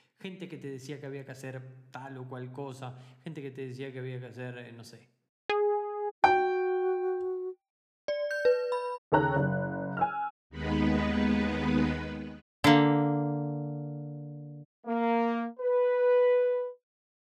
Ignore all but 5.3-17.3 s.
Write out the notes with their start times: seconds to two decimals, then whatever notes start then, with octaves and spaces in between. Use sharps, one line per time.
5.49 G#4
6.24 F#4 G5
8.08 D5
8.31 G6
8.45 B4
8.72 B5
9.12 D#2 C#3 A4 C#5 A#5 F#6
9.36 F#1
9.97 G#5 E6 F6
10.50 D#2 D#3 G#3 B3 B4
12.64 D3 A#3
14.87 A#3
15.60 B4